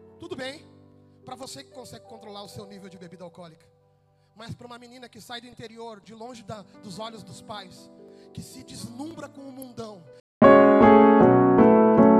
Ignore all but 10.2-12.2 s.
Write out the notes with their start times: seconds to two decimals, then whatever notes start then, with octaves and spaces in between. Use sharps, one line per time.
10.42 G#3 C#4 F#4 C#5
10.81 A3 C#4 G#4
11.20 B2 F#3 C#4
11.58 A3 E4 B4
11.97 F#3 A3 C#4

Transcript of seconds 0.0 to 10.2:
Tudo bem, para você que consegue controlar o seu nível de bebida alcoólica. Mas para uma menina que sai do interior, de longe da, dos olhos dos pais, que se deslumbra com o mundão,